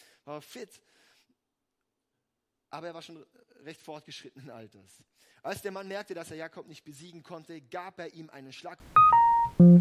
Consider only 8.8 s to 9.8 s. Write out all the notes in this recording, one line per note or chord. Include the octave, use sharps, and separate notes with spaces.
D#6
A#5
F3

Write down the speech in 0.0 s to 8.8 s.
war fit aber er war schon recht fortgeschrittenen Alters. Als der Mann merkte, dass er Jakob nicht besiegen konnte, gab er ihm einen Schlag